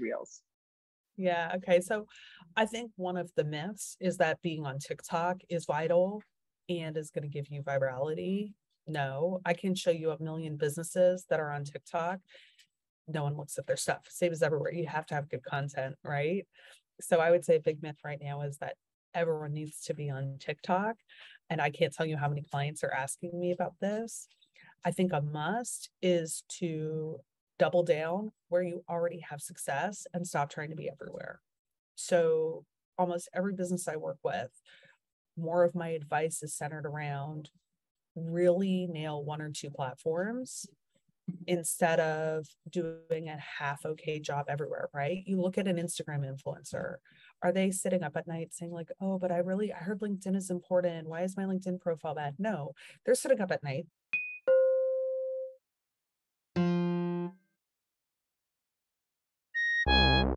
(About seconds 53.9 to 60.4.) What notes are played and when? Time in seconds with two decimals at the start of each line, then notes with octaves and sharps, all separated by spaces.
54.13 D#7
54.48 C5
56.56 F3
59.55 A#6
59.86 C2 G#5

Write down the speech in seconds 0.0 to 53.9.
reels? Yeah. Okay. So I think one of the myths is that being on TikTok is vital and is going to give you virality. No, I can show you a million businesses that are on TikTok. No one looks at their stuff. Same as everywhere. You have to have good content, right? So I would say a big myth right now is that everyone needs to be on TikTok. And I can't tell you how many clients are asking me about this. I think a must is to double down where you already have success and stop trying to be everywhere. So, almost every business I work with, more of my advice is centered around really nail one or two platforms instead of doing a half okay job everywhere, right? You look at an Instagram influencer. Are they sitting up at night saying, like, oh, but I really, I heard LinkedIn is important. Why is my LinkedIn profile bad? No, they're sitting up at night